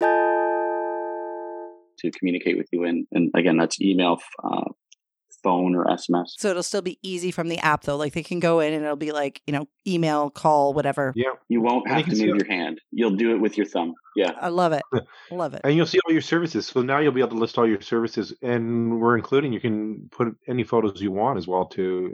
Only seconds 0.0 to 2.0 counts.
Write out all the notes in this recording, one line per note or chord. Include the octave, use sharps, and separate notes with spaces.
F4 A4 D#5 G#5 A5 G6